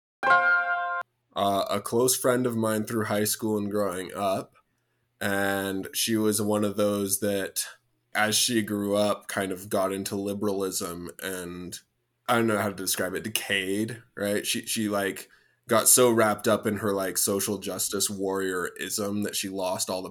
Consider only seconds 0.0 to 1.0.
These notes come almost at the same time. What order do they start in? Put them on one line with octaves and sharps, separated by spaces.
G5 C5 F5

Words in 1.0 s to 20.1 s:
uh, a close friend of mine through high school and growing up, and she was one of those that, as she grew up, kind of got into liberalism and I don't know how to describe it, decayed. Right. She she like got so wrapped up in her like social justice warriorism that she lost all the